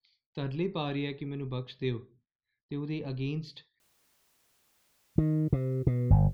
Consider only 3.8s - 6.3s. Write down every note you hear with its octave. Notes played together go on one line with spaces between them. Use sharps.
D#3
C3
B2
G1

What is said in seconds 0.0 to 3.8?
ਤਰਲੇ ਪਾ ਰਿਹਾ ਕਿ ਮੈਨੂੰ ਬਖਸ਼ ਦਿਓ। ਤੇ ਉਹਦੇ ਅਗੇਂਸਟ